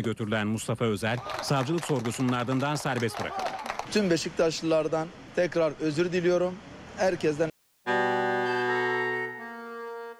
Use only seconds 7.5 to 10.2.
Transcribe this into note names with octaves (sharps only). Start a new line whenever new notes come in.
B2 G3
A5 G6
A4 A#5
A#3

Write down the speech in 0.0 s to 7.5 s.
götürülen Mustafa Özel savcılık sorgusunun ardından serbest bırakıldı. Tüm Beşiktaşlılardan tekrar özür diliyorum. Herkesten